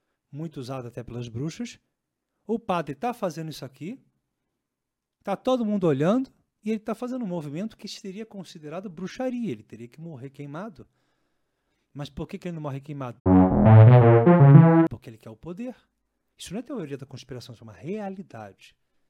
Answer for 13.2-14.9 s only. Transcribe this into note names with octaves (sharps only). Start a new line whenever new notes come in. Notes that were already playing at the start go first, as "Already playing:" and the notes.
F#2
E1
A2
B2
A#2
F3
C#3
E3